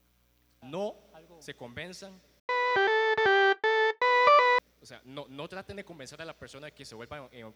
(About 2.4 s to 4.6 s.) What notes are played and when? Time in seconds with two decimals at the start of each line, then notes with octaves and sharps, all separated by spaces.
2.49 B4
2.76 G4
2.87 A4
3.18 A4
3.26 G4
3.64 A4
4.02 B4
4.27 D5
4.39 B4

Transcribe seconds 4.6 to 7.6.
o sea, no, no traten de convencer a la persona de que se vuelva eh,